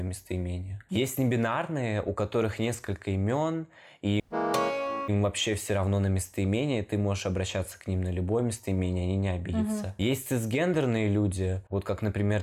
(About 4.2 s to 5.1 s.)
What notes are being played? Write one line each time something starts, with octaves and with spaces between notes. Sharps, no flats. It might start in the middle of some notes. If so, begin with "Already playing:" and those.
E3 G#3 A#3
C#4
A2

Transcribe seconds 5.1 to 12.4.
им вообще все равно на местоимение, ты можешь обращаться к ним на любое местоимение, они не обидятся. Угу. Есть цисгендерные люди, вот как, например,